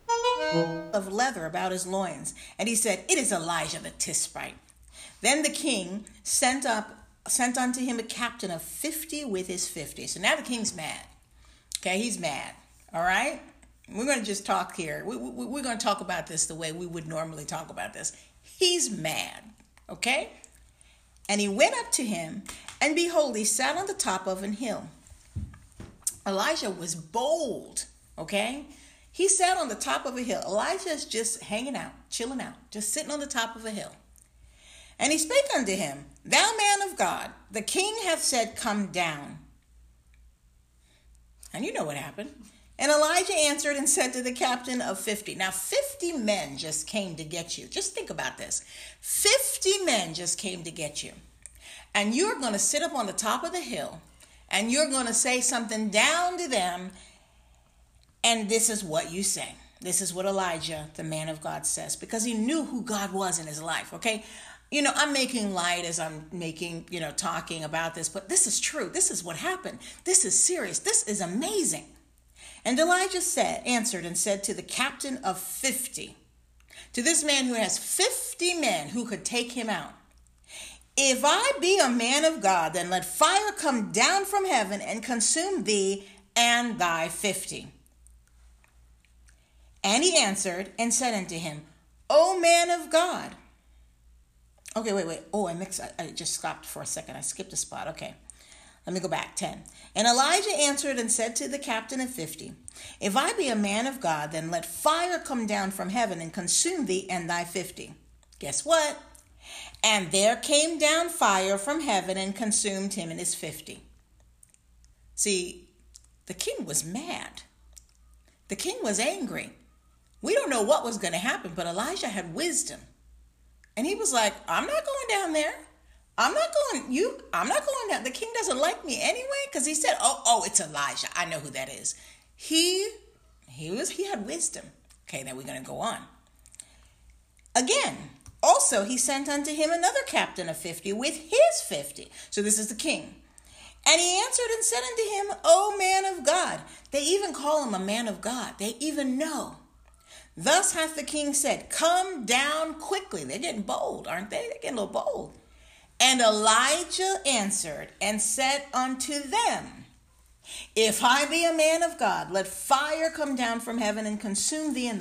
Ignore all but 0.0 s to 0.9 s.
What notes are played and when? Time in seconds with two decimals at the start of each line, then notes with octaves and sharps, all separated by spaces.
0.09 A#4
0.24 B4
0.38 D#4
0.53 E3